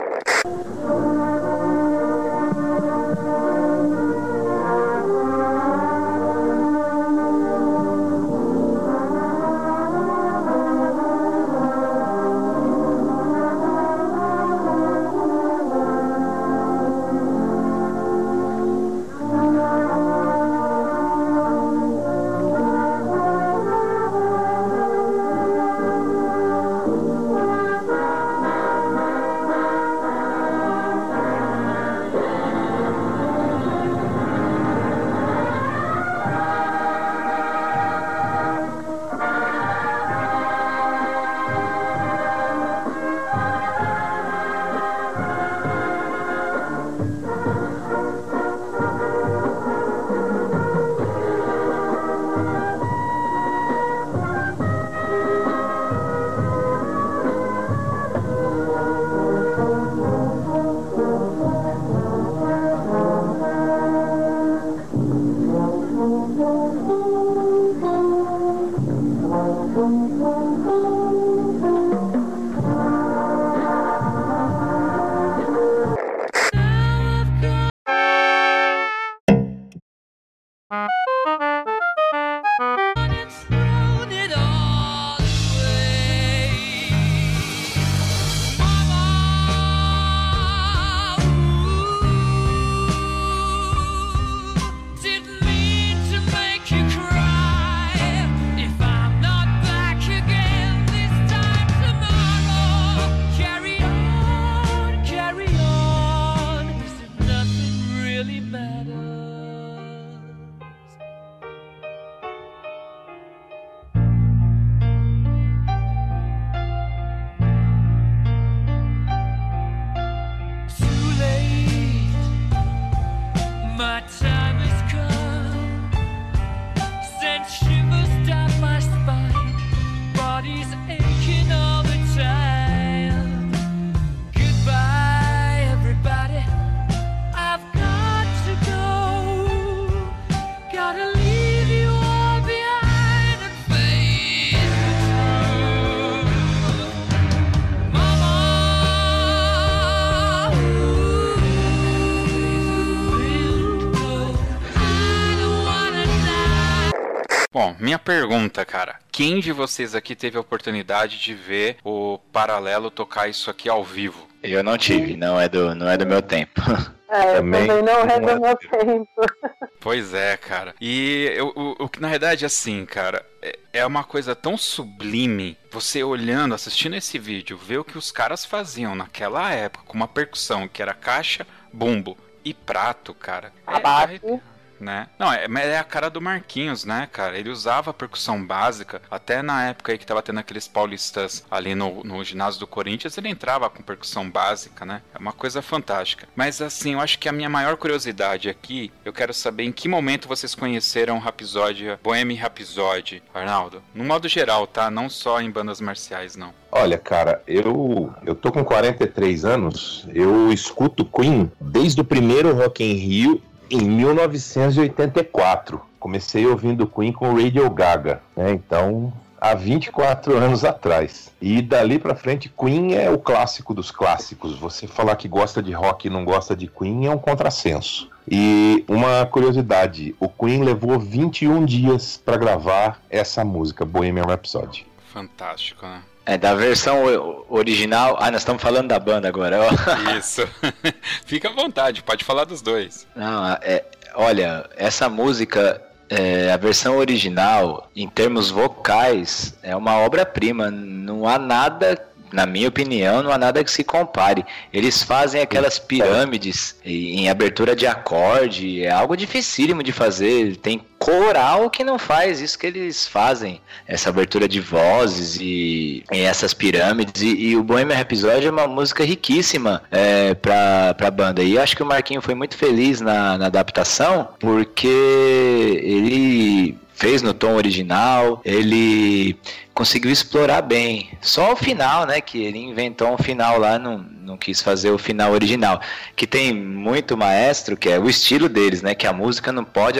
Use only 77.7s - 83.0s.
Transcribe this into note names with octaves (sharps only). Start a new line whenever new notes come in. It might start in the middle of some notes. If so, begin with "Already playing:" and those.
C#4 F#4 A4 C#5 G5
C2
G#3
F#5
C5
D#4
D4
A4
F5
D#5
D4
G#5
B3
G4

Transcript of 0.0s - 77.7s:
minha